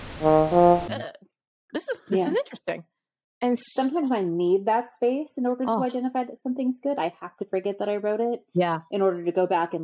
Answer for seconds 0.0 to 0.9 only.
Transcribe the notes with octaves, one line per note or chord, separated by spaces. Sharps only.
D#3
F3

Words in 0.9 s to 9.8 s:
good. This is this Yeah. is interesting. And Sometimes I need that space in order to Oh. identify that something's good. I have to forget that I wrote it yeah, in order to go back and